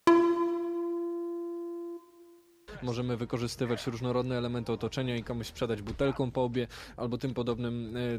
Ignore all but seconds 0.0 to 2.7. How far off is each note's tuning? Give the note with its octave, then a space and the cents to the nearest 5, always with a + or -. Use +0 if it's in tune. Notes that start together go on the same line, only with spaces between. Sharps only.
F4 -35